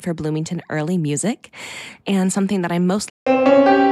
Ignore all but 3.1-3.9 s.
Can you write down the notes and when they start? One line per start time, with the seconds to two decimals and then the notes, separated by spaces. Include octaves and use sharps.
3.26 C4
3.46 C#4
3.66 G4